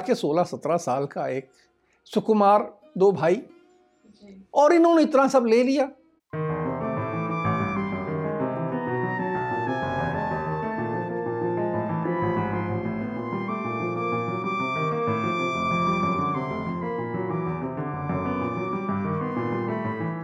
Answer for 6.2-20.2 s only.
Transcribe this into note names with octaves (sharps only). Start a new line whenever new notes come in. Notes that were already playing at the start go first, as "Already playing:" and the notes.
D#3 C6
E2
C3
A3 D6
A2
E3
E3 D6
A1
G2
G3 C6
F#2
D#3
G#3
C3
E3
B3 A#5
B2
F#3
F#3 A5
B1
A#2
C3 G#5
F#1
E2
G#3 A5
D#2
D#3
A3
A#2
F3
A#3 A5
A#2
F3
G#3
A2
E3
F3 B5
A1
G#2
F3 C6
A1
A2
B3
A#2
G3
A3 D6
A#2
F3
A#3 D6
A#2
F#3
G3 D6
C3
D#3
A#3 D6
A2
F3
C3
F1
F2
G3
F#2
D3
C3 C6
F1
F2
A#3 B5
A#2
F#3
E3 D6
E2
C3
D3 D6
F#1
F#2
B3
A#2
F#3
G3
G2
D#3
B3 C6
A#2
G3
A3 B5
A2
E3